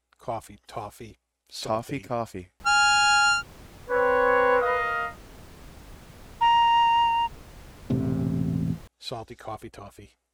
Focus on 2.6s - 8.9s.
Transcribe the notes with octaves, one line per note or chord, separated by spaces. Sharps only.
G#5 F6
C4 B4 C#5
A#4 D#5 F5
A#5
E1 A1 C3